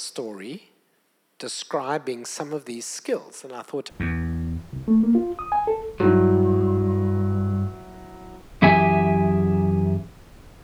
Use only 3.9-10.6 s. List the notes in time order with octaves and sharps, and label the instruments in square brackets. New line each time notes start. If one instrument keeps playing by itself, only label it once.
[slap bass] E2
[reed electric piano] C2
A3
A#3
F4
D#6
G#5
A4
[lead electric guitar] G2 [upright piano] F#3 E4
[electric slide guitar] F#2 E3 G4 G#4 E5 G#5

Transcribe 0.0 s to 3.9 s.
story describing some of these skills. And I thought